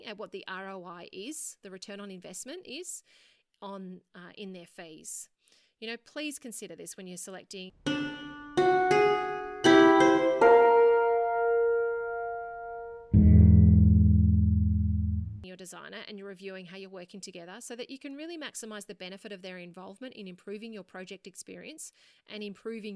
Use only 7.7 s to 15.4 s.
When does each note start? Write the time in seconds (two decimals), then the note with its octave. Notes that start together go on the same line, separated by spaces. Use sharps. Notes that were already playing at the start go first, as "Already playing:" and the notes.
7.86 D4
8.57 F#4
8.91 G#4
9.64 E4 G4 B5
10.00 C5
10.41 A#4 F5
13.14 E2 G#2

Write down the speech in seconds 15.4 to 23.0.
your designer and you're reviewing how you're working together so that you can really maximize the benefit of their involvement in improving your project experience and improving